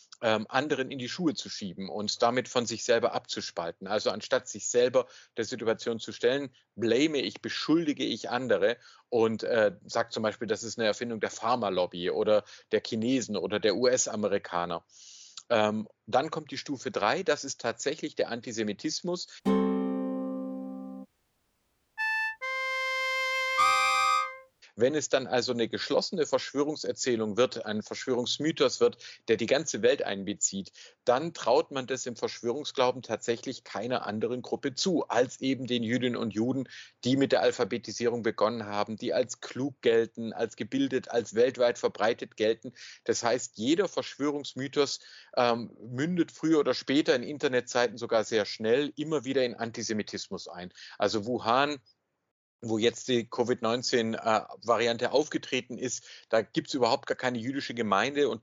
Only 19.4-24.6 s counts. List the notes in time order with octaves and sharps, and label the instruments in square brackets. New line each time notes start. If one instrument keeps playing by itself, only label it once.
[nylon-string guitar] G3 C4 F#4 A4 C5 C#5
[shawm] A5
C5
[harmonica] G5 D6 D#6